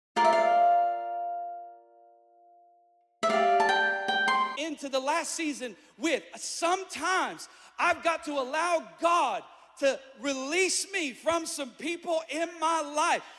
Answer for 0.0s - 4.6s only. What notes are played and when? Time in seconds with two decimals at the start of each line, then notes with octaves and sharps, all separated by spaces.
0.16 F4 A#4 D5 F5
0.25 E5
0.33 F5
3.23 E5
3.29 G4 D5 F5
3.60 A5
3.69 G5
4.08 G5
4.28 C6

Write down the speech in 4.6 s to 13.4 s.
into the last season with. Sometimes I've got to allow God to release me from some people in my life.